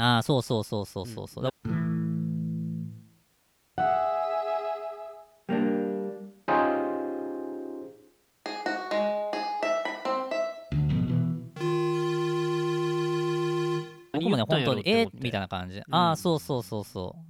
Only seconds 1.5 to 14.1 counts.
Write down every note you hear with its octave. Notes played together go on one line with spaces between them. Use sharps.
A2 E3
G#4 E5 F#5
G3 A#3 C4 D4
C#4 D#4 F4 G4 G#4 C5
G#4
F#4
G#3
G#4
E5
B5
C4
E5
D2
G#1 F2 B2
B2 E3
D#3 F4